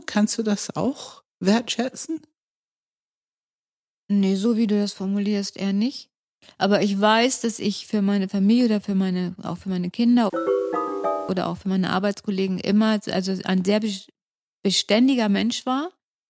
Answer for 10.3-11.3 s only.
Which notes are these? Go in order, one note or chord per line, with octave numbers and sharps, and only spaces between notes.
E4 C5 C#5 E6
G4 B4 C#6
D#4 A#4 F5 B5 D6 D#6
D4 G4
D5 E5 G#5 D#6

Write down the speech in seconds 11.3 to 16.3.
oder auch für meine Arbeitskollegen immer, also ein sehr beständiger Mensch war.